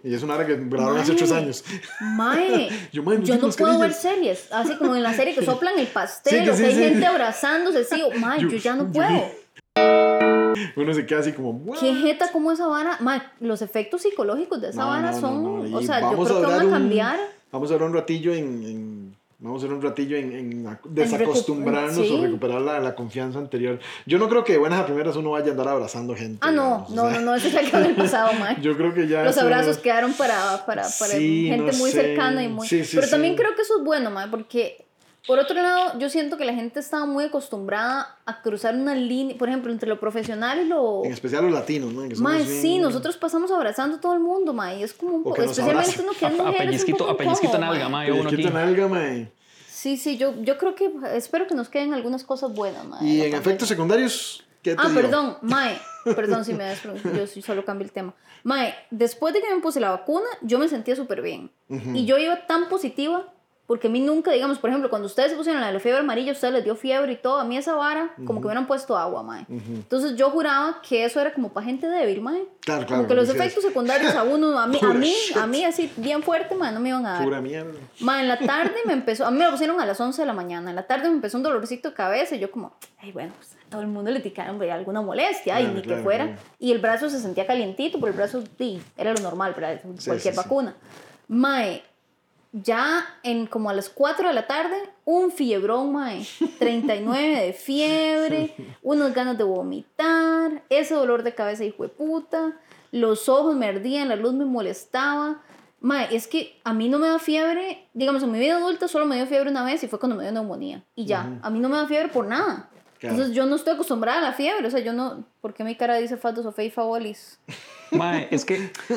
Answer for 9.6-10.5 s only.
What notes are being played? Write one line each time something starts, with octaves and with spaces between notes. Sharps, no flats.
A3 E4 A4 D#5 F#5
A3 E4 A4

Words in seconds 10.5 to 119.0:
Uno se queda así como, "What?". Qué jeta como esa vara, mae, los efectos psicológicos de esa No, vara no, no, son, no, o sea, yo creo que van a un- cambiar. Vamos a hablar un ratillo en, en- vamos a hablar un ratillo en, en ac- desacostumbrarnos sí. o recuperar la, la confianza anterior. Yo no creo que de buenas a primeras uno vaya a andar abrazando gente. Ah, no, digamos, o no, sea, no, no, eso ya quedó en el pasado, mae. Yo creo que ya Los abrazos quedaron para, para, para Sí, gente no muy sé. cercana y muy... Sí, sí, Pero sí. también creo que eso es bueno, mae, porque por otro lado yo siento que la gente estaba muy acostumbrada a cruzar una línea, por ejemplo, entre lo profesional y lo... En especial los latinos, ¿no? Que bien- sí, nosotros pasamos abrazando a todo el mundo, mae, y es como un poco, especialmente uno que es A- a mujer, es un pellizquito- poco a pellizquito incómodo, nalga, mae. mae. uno Pellizquito aquí. en alga, mae. Sí, sí, yo, yo creo que, espero que nos queden algunas cosas buenas, mae. Y en efectos secundarios, ¿qué te Ah, digo? perdón, Mae, perdón si me des, yo solo cambio el tema. Mae, después de que me puse la vacuna, yo me sentía súper bien. Y yo iba tan positiva, porque a mí nunca, digamos, por ejemplo, cuando ustedes se pusieron la de la fiebre amarilla, ustedes les dio fiebre y todo, a mí esa vara, como que me hubieran puesto agua, Mae. Entonces yo juraba que eso era como para gente débil, Mae. Claro, Como claro, que los efectos secundarios a uno, a mí, a mí, a mí así bien fuerte, Mae, no me iban a dar. Pura mierda. Ma, en la tarde me empezó, a mí me lo pusieron a las 11 de la mañana, en la tarde me empezó un dolorcito de cabeza y yo como, ay, bueno, pues a todo el mundo le ticaron alguna molestia y Claro, ni claro, que fuera. claro. Y el brazo se sentía calientito, pero el brazo sí, era lo normal, ¿verdad? Sí, Cualquier sí. vacuna. Mae, ya en como a las 4 de la tarde, un fiebrón, mae, 39 de fiebre, unas ganas de vomitar, ese dolor de cabeza hijo de puta, los ojos me ardían, la luz me molestaba, Mae, es que a mí no me da fiebre, digamos, en mi vida adulta solo me dio fiebre una vez y fue cuando me dio neumonía. Y ya, a mí no me da fiebre por nada. Claro. Entonces yo no estoy acostumbrada a la fiebre, o sea, yo no, ¿por qué mi cara dice faldos o fei favolis? Mae, es que,